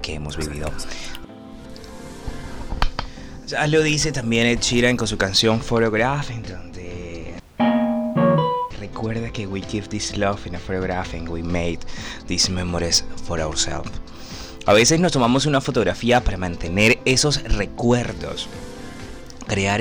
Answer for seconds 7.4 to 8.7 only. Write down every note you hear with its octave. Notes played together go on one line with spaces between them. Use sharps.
A#3 B3 D#5 G5 G#5
D#3 F3 A#3 C#5
B4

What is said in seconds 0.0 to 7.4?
que hemos vivido. Ya lo dice también Ed Sheeran con su canción Photograph, en donde